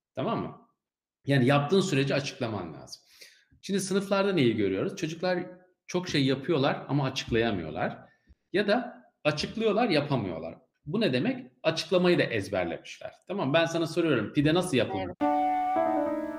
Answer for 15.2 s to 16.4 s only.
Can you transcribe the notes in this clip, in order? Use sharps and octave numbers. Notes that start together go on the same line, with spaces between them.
D4 F#5
E4
D#4
D4
D#4